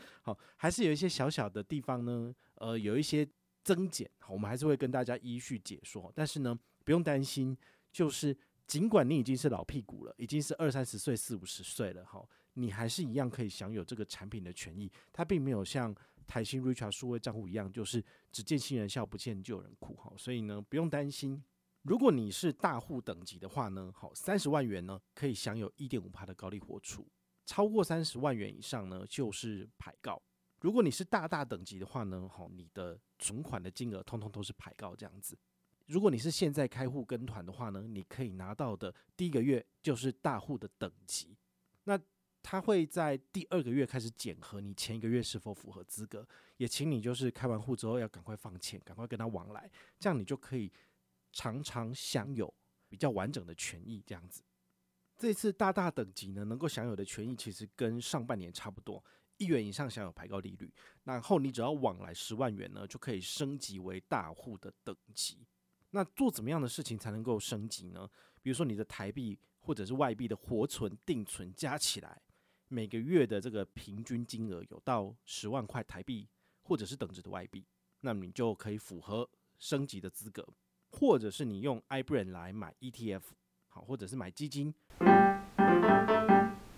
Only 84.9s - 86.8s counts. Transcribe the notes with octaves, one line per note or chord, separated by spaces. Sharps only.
F3
G3
G3
F3
A3
G3
A3
G3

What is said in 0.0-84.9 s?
好，还是有一些小小的地方呢，呃，有一些增减，我们还是会跟大家依序解说。但是呢，不用担心，就是。尽管你已经是老屁股了，已经是二三十岁、四五十岁了，哈，你还是一样可以享有这个产品的权益。它并没有像 台新 Richart 数位账户一样，就是只见新人笑，不见旧人哭，哈。所以呢，不用担心。如果你是大户等级的话呢，好，三十万元呢可以享有一点五趴的高利活储，超过三十万元以上呢就是牌告。如果你是大大等级的话呢，好，你的存款的金额通通都是牌告这样子。如果你是现在开户跟团的话呢，你可以拿到的第一个月就是大户的等级，那他会在第二个月开始检核你前一个月是否符合资格，也请你就是开完户之后要赶快放钱，赶快跟他往来，这样你就可以常常享有比较完整的权益。这样子，这次大大等级呢，能够享有的权益其实跟上半年差不多，一元以上享有牌告利率，然后你只要往来十万元呢，就可以升级为大户的等级。那做怎么样的事情才能够升级呢？比如说你的台币或者是外币的活存、定存加起来，每个月的这个平均金额有到十万块台币或者是等值的外币，那你就可以符合升级的资格。或者是你用 iBrain 来买 ETF，好，或者是买基金、